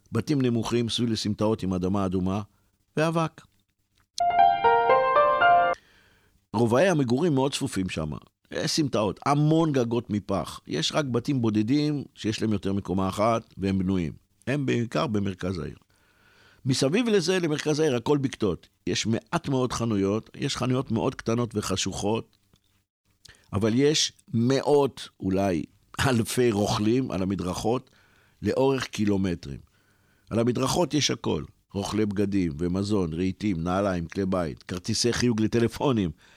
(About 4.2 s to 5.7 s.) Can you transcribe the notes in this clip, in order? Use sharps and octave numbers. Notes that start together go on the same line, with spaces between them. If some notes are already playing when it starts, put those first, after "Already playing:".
Already playing: F5
F5
G5
A#4 A#5
C5 C6
D5 D6
F5 F6